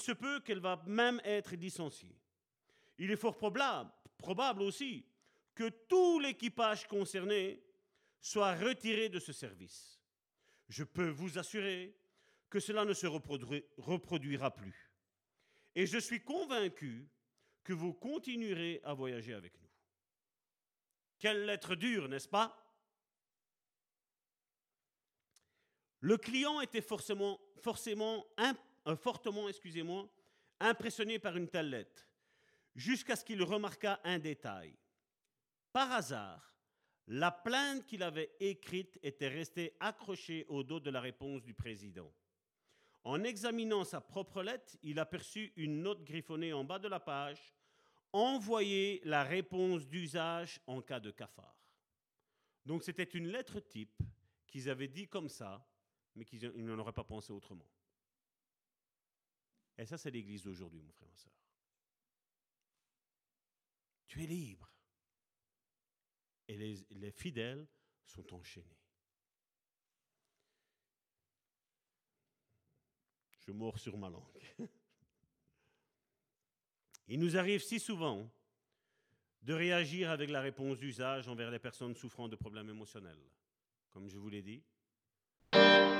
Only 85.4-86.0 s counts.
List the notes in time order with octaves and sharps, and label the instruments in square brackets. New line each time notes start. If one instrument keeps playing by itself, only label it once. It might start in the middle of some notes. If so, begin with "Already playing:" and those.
[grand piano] G3 A#3 D4 [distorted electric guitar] C4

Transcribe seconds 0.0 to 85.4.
se peut qu'elle va même être licenciée. Il est fort probable, probable aussi que tout l'équipage concerné soit retiré de ce service. Je peux vous assurer que cela ne se reproduira plus. Et je suis convaincu que vous continuerez à voyager avec nous. Quelle lettre dure, n'est-ce pas? Le client était forcément, forcément euh, fortement excusez-moi, impressionné par une telle lettre, jusqu'à ce qu'il remarqua un détail. Par hasard, la plainte qu'il avait écrite était restée accrochée au dos de la réponse du président. En examinant sa propre lettre, il aperçut une note griffonnée en bas de la page Envoyer la réponse d'usage en cas de cafard. Donc c'était une lettre type qu'ils avaient dit comme ça, mais qu'ils n'en auraient pas pensé autrement. Et ça, c'est l'Église d'aujourd'hui, mon frère, ma soeur. Tu es libre. Et les, les fidèles sont enchaînés. Je mords sur ma langue. Il nous arrive si souvent de réagir avec la réponse d'usage envers les personnes souffrant de problèmes émotionnels. Comme je vous l'ai dit,